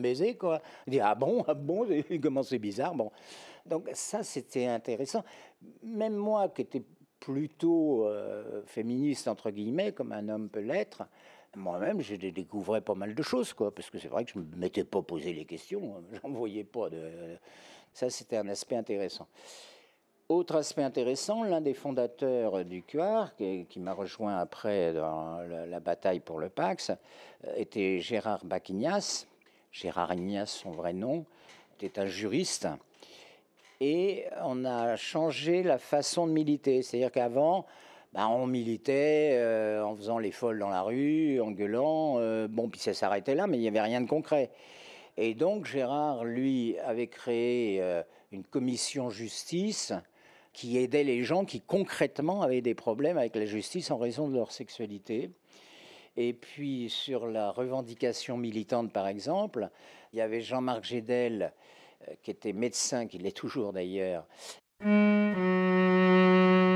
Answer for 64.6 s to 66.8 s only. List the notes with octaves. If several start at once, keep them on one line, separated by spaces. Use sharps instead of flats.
G#3
F#3